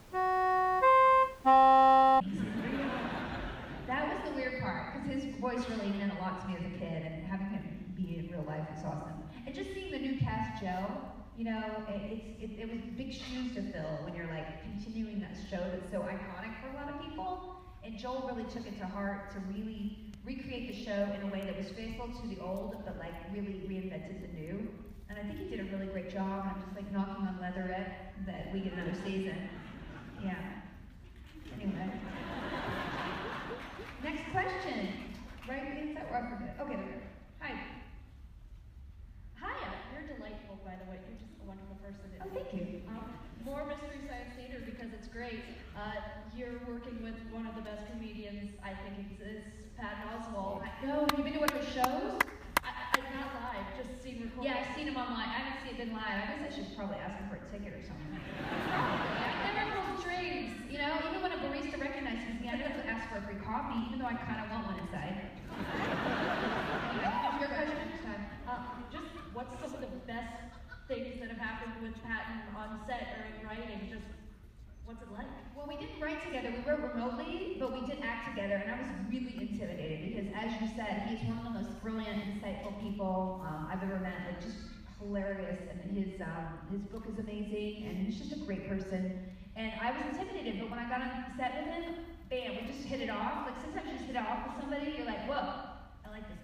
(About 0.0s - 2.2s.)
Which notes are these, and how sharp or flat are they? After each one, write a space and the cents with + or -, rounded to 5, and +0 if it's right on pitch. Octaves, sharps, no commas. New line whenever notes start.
F#4 +5
C5 +5
C4 +25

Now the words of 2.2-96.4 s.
He's. That was the weird part because his voice really meant a lot to me as a kid, and having him be in real life was awesome. And just seeing the new cast gel. You know, it, it's it, it was big shoes to fill when you're like continuing that show that's so iconic for a lot of people. And Joel really took it to heart to really recreate the show in a way that was faithful to the old, but like really reinvented the new. And I think he did a really great job. And I'm just like knocking on leatherette that we get another season. Yeah. Anyway. Next question. Right? Is that forget? Okay, there. Hi. Hiya, you're delightful, by the way. You're just a wonderful person. Oh, thank you. Um, more Mystery Science because it's great. Uh, you're working with one of the best comedians I think exists, Patton Oswalt. No, have you been to one of his shows? I, I, not live, just seen recordings. Yeah, I've seen him online. I haven't seen been live. I guess I should probably ask him for a ticket or something. Probably. I never strings. You know, even when a barista recognizes me, I never ask for a free coffee, even though I kind of want one inside. anyway, your question next time. Uh, just what's some of the best things that have happened with Patton on set or in writing? Just what's it like? Well, we didn't write together. We wrote remotely, but we did act together, and I was really intimidated because, as you said, he's one of the most brilliant, insightful people um, I've ever met. Like, just hilarious, and his um, his book is amazing, and he's just a great person. And I was intimidated, but when I got on set with him, bam, we just hit it off. Like sometimes you just hit it off with somebody, you're like, whoa, I like this